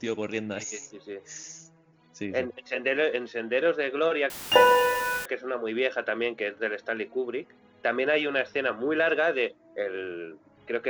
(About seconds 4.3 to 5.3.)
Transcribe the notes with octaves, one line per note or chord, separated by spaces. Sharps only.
B4 A6 F7